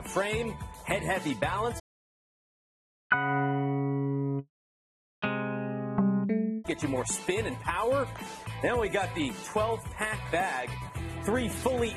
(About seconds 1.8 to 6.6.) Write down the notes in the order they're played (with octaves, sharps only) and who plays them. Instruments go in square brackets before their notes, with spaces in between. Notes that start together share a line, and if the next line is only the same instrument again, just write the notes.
[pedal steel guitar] C#3 F#5 B5 D#6 F#6
[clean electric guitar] C3 G#3
[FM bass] G3
[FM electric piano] A3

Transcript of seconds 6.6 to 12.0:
get you more spin and power. Then we got the 12 pack bag, three fully